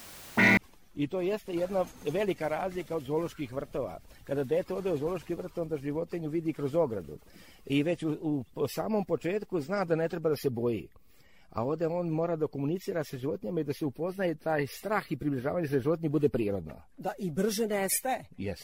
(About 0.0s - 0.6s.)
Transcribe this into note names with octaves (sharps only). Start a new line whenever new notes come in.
A2 G3 A#3 D4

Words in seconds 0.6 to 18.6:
I to jeste jedna velika razlika od zooloških vrtova. Kada dete ode u zoološki vrt, onda životinju vidi kroz ogradu. I već u, u po samom početku zna da ne treba da se boji. A ovdje on mora da komunicira sa životinjama i da se upoznaje taj strah i približavanje se životinji bude prirodno. Da, i brže nestaje. Jeste.